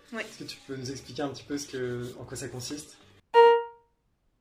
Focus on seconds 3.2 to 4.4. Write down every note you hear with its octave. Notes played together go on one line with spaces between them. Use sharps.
A#4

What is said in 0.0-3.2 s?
Ouais. Est-ce que tu peux nous expliquer un petit peu ce que, en quoi ça consiste?